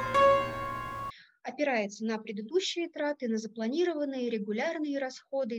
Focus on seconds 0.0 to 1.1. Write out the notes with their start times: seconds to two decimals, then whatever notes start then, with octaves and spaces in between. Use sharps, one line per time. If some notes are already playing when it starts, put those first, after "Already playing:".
Already playing: A#2 C5
0.14 C#5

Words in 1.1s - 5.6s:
Опирается на предыдущие траты, на запланированные регулярные расходы.